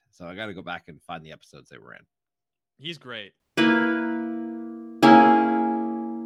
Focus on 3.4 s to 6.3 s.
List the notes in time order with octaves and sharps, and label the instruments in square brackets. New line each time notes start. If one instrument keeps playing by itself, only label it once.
[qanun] A#3 E4 B4
A#3 C#4 E4 G#4